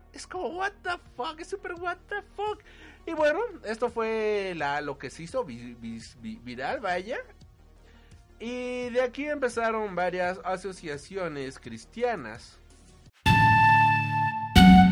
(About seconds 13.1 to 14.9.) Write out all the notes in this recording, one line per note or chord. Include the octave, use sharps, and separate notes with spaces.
A2 D3 A5
F#3 C4 F#5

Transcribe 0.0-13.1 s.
Es como, what the fuck, es super what the fuck. Y bueno, esto fue lo que se hizo viral, vaya. Y de aquí empezaron varias asociaciones cristianas